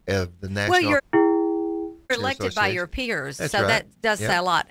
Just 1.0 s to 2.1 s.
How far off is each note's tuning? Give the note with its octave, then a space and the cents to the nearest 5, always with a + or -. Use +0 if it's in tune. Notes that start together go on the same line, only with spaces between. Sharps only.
E4 +15 G#4 -15 G5 -10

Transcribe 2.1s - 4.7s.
Auctioneer elected by your peers, That's so right. that does Yeah. say a lot.